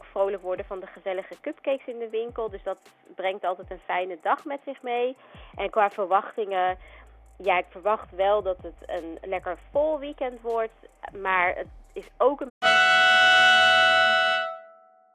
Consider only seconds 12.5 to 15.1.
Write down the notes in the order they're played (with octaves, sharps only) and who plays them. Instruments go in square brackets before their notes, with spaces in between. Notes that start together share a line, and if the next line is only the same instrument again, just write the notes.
[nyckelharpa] E5 F#5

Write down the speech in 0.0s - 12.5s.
vrolijk worden van de gezellige cupcakes in de winkel. Dus dat brengt altijd een fijne dag met zich mee. En qua verwachtingen, ja, ik verwacht wel dat het een lekker vol weekend wordt. Maar het is ook een